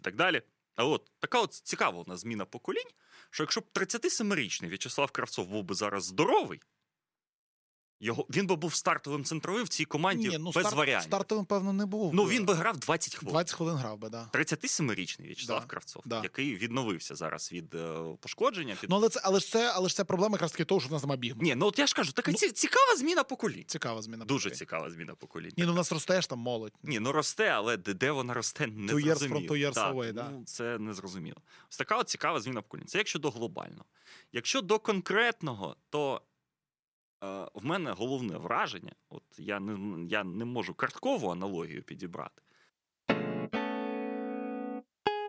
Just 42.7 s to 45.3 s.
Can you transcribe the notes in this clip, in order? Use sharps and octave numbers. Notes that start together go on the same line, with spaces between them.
B2 D3 F3 G#3 A3 C#4
A3 B3 C#4 A4
G#4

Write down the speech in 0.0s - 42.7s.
і так далі. А от така от цікава у нас зміна поколінь, що якщо б 37-річний В'ячеслав Кравцов був би зараз здоровий, його, він би був стартовим центровим в цій команді Ні, ну, без старт, варіантів. стартовим, певно, не був. Ну, він би грав 20 хвилин. 20 хвилин грав би, да. 37-річний В'ячеслав Да, Кравцов, да. який відновився зараз від е, пошкодження. Під... Ну, але це, але ж це, але ж це проблема якраз таки того, що в нас немає бігма. Ні, ну от я ж кажу, така Ну, цікава зміна поколінь. Цікава зміна. Дуже цікава зміна поколінь. Ні, ну в нас росте ж там молодь. Ні, ну росте, але де, де вона росте, не Two years from two years Так, away, да. ну, це не зрозуміло. Ось така от цікава зміна поколінь. Це якщо до глобального. Якщо до конкретного, то в мене головне враження, от я не, я не можу карткову аналогію підібрати.